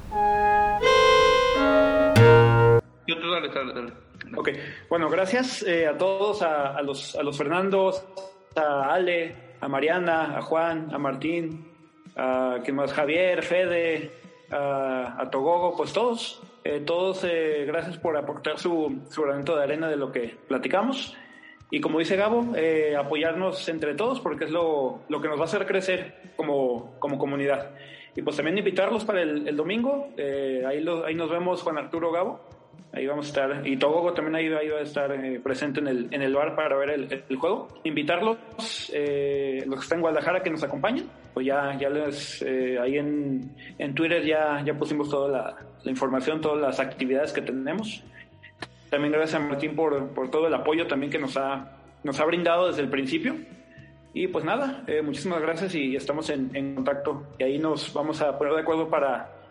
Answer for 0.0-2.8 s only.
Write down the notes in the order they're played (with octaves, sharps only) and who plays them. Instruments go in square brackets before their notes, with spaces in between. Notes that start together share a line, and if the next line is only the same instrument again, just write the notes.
[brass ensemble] G#3 G#4 G#5
[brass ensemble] D#2 D#3 A4 [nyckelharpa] B4 C5
[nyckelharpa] C#4 [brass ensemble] D4 A4 D#5
[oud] A#2 [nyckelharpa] A#4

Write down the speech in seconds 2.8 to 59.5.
Yo te dale, dale, dale. Ok, bueno, gracias eh, a todos, a, a, los, a los Fernandos, a Ale, a Mariana, a Juan, a Martín, a ¿quién más? Javier, Fede, a, a Togogo, pues todos, eh, todos eh, gracias por aportar su, su granito de arena de lo que platicamos. Y como dice Gabo, eh, apoyarnos entre todos porque es lo, lo, que nos va a hacer crecer como, como comunidad. Y pues también invitarlos para el, domingo. Eh, ahí, lo, ahí nos vemos Juan Arturo Gabo. Ahí vamos a estar. Y Togogo también ahí, va a estar eh, presente en el, en el bar para ver el, juego. Invitarlos, los que están en Guadalajara, que nos acompañen. Pues ya, ya les, ahí en, en Twitter ya, ya pusimos toda la información, todas las actividades que tenemos. También gracias a Martín por, por todo el apoyo también que nos ha, nos ha brindado desde el principio. Y pues nada, eh, muchísimas gracias y estamos en, en, contacto. Y ahí nos vamos a poner de acuerdo para